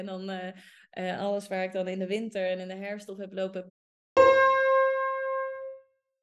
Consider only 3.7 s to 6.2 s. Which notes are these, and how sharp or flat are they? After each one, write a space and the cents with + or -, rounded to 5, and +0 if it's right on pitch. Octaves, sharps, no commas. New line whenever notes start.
C5 +30